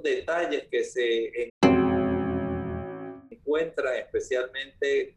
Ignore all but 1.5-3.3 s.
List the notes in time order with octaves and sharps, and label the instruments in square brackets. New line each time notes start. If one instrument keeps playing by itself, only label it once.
[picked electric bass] E1 F2 G#3 [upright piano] A1 [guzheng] C4 [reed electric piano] F#4